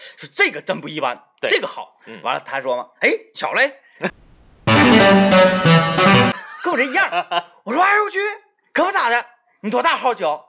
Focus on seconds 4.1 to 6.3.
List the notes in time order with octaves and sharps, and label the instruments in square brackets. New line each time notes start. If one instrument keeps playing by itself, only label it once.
[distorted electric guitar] A2
G2
B2
A3
G3
F#3
E3
F#3
G3
B2